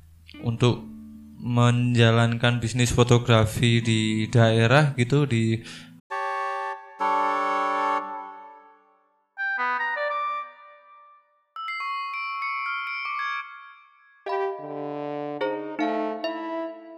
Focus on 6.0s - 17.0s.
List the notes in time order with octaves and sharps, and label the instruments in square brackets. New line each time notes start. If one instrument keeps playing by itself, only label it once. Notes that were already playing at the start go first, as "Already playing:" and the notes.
[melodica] G4 C#5 A5
G3 D4 A4 C#5
[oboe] G5
B3
A#5
D5
D6
[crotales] E6
C7
C#6
D7
C#7
F6
D7
D6
G#6
[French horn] G4 [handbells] D#5 F5 B5
[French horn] D3
[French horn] D#4 [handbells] G#4 C5 A#5
[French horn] A3 [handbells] D#4 F5
[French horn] E4 [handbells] E5